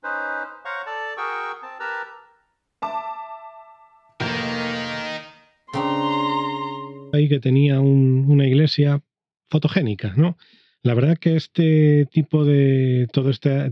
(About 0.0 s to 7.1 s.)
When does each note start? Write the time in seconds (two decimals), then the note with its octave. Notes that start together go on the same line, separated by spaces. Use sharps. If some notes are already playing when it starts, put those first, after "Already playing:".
0.04 C#4 D#4 B4 C5
0.65 C5 C#5 F5 F#5 A#5 C#6
0.86 A4 D5 A5
1.17 F#4 G#4 A#4 G5 C#6 E6
1.63 C4 A5
1.80 G4 A#4 B4 A5 A#5 E6
2.82 E5 A5 D6
4.20 F1 D#3 A#3 G6
5.73 C#3 C4 D4 A#5 C6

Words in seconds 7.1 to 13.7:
ahí que tenía una iglesia fotogénica, ¿no? La verdad que este tipo de, todo este,